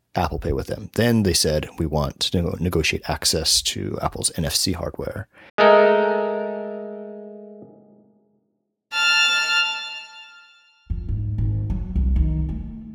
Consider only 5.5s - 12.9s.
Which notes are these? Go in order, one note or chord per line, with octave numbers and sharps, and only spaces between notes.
G#3 A3 A4 A#4
A5 F6
F2
G#2
G#1
F#3
C2
D#3
A3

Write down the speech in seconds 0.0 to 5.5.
Apple Pay with them. Then they said we want to negotiate access to Apple's NFC hardware.